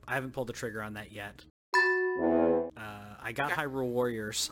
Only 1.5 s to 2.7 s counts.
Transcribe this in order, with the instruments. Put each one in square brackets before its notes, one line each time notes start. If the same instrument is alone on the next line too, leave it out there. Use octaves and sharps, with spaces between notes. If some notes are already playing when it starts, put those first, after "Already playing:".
[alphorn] F#4 [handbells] B5 A6
[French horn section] E2 [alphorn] C4